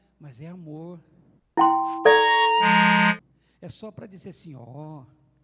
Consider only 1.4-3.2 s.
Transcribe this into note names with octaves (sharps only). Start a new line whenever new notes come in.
E4 G5 C6
A4 D5 A#5 C#6 A#6
F3 G#3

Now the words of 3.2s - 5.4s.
É só para dizer assim, ó,